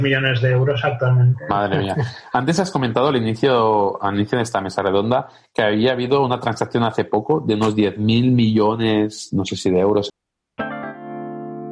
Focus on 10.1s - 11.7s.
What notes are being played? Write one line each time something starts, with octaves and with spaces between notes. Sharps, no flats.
D3 A3 C4 E5 G5
D5 F5
E4 G4
F4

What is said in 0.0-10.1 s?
millones de euros actualmente. Madre mía. Antes has comentado al inicio, al inicio de esta mesa redonda que había habido una transacción hace poco de unos 10.000 millones, no sé si de euros